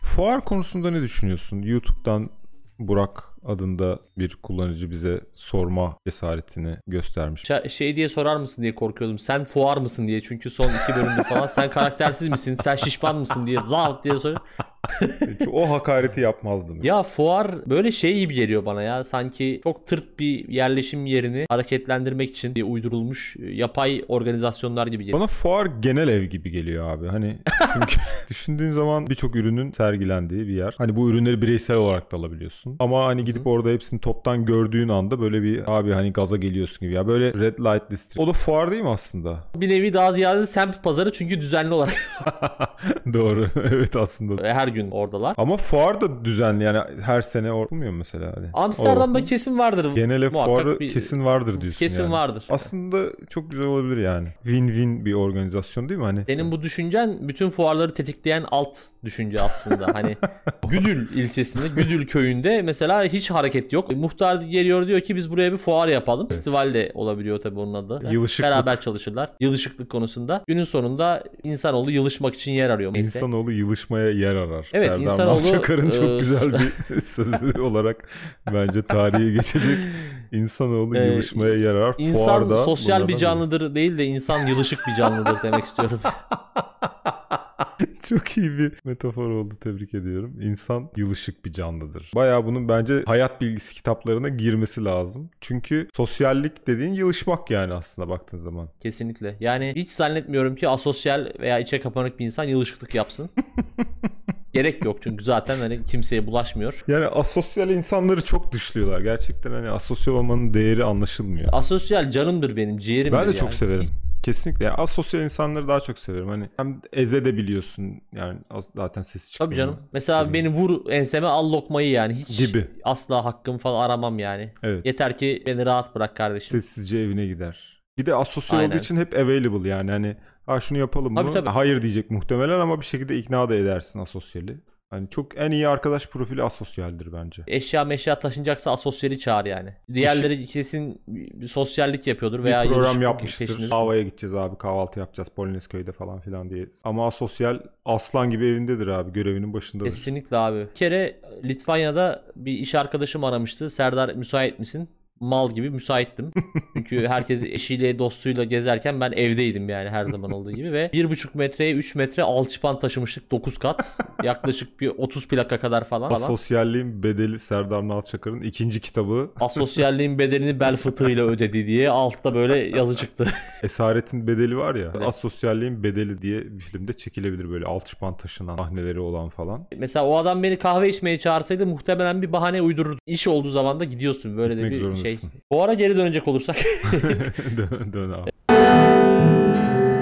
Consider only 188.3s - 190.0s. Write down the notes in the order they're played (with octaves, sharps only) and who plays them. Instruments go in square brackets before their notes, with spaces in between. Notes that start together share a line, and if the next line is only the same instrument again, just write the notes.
[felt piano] G3 [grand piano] A3 B3
[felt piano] D#2
G3
D#2
G#3
C3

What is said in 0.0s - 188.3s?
Fuar konusunda ne düşünüyorsun? YouTube'dan Burak adında bir kullanıcı bize sorma cesaretini göstermiş. Şa- şey diye sorar mısın diye korkuyordum. Sen fuar mısın diye. Çünkü son iki bölümde falan sen karaktersiz misin? Sen şişman mısın diye zalt diye soruyor. Çünkü o hakareti yapmazdım. Ya fuar böyle şey gibi geliyor bana ya. Sanki çok tırt bir yerleşim yerini hareketlendirmek için diye uydurulmuş e, yapay organizasyonlar gibi geliyor. Bana fuar genel ev gibi geliyor abi. Hani çünkü düşündüğün zaman birçok ürünün sergilendiği bir yer. Hani bu ürünleri bireysel olarak da alabiliyorsun. Ama hani gidip orada hepsini toptan gördüğün anda böyle bir abi hani gaza geliyorsun gibi ya. Böyle red light district. O da fuar değil mi aslında? Bir nevi daha ziyade semt pazarı çünkü düzenli olarak Doğru. evet aslında. her gün oradalar. Ama fuar da düzenli yani her sene olmuyor mu mesela? Hani. Amsterdam'da Orada. kesin vardır. Genel ev Muhakkak fuarı bir- kesin vardır diyorsun Kesin yani. vardır. Aslında çok güzel olabilir yani. Win-win bir organizasyon değil mi? Hani Senin bu düşüncen bütün fuarları tetikleyen alt düşünce aslında. Hani Güdül ilçesinde, Güdül köyünde mesela hiç hareket yok. Muhtar geliyor diyor ki biz buraya bir fuar yapalım. Festival de olabiliyor tabii onun adı. Yılışıklık. Beraber çalışırlar. Yılışıklık konusunda. Günün sonunda insanoğlu yılışmak için yer arıyor. Neyse. İnsanoğlu yılışmaya yer arar. Evet, Serdar insanoğlu, Nalçakar'ın çok e, güzel bir sözü olarak bence tarihe geçecek. İnsanoğlu Ee, yılışmaya yer arar. İnsan Fuarda sosyal bir canlıdır değil de insan yılışık bir canlıdır demek istiyorum. Çok iyi bir metafor oldu. Tebrik ediyorum. İnsan yılışık bir canlıdır. Bayağı bunun bence hayat bilgisi kitaplarına girmesi lazım. Çünkü sosyallik dediğin yılışmak yani aslında baktığın zaman. Kesinlikle. Yani hiç zannetmiyorum ki asosyal veya içe kapanık bir insan yılışıklık yapsın. Gerek yok çünkü zaten hani kimseye bulaşmıyor. Yani asosyal insanları çok dışlıyorlar. Gerçekten hani asosyal olmanın değeri anlaşılmıyor. Asosyal canımdır benim, ciğerimdir Ben de yani. çok severim. Kesinlikle. Yani asosyal insanları daha çok severim. Hani hem ezedebiliyorsun. Yani az- zaten sesi çıkmıyor. Tabii canım. Mesela İstediğin- beni vur enseme al lokmayı yani. Hiç Gibi. asla hakkım falan aramam yani. Evet. Yeter ki beni rahat bırak kardeşim. Sessizce evine gider. Bir de asosyal Aynen. olduğu için hep available yani. Hani ha şunu yapalım Tabii, mı? tabii. Hayır diyecek muhtemelen ama bir şekilde ikna da edersin asosyali. Hani çok en iyi arkadaş profili asosyaldir bence. Eşya meşya taşınacaksa asosyali çağır yani. Diğerleri kesin sosyallik yapıyordur veya bir program yapmıştır. Havaya gideceğiz abi kahvaltı yapacağız Polonezköy'de falan filan diye. Ama asosyal aslan gibi evindedir abi. Görevinin başındadır. Kesinlikle abi. Bir kere Litvanya'da bir iş arkadaşım aramıştı. Serdar müsait misin? Mal gibi müsaittim. Çünkü herkes eşiyle dostuyla gezerken ben evdeydim yani her zaman olduğu gibi ve 1,5 metreye 3 metre alçıpan taşımıştık 9 kat. Yaklaşık bir 30 plaka kadar falan. Asosyalliğin bedeli Serdar Nalçakar'ın ikinci kitabı. Asosyalliğin bedelini bel fıtığıyla ödedi diye altta böyle yazı çıktı. Esaretin bedeli var ya. Evet. Asosyalliğin bedeli diye bir filmde çekilebilir böyle alçıpan taşınan sahneleri olan falan. Mesela o adam beni kahve içmeye çağırsaydı muhtemelen bir bahane uydururdu. İş olduğu zaman da gidiyorsun böyle Gitmek de bir zorundasın. Şey. Bu ara geri dönecek olursak dön, dön abi.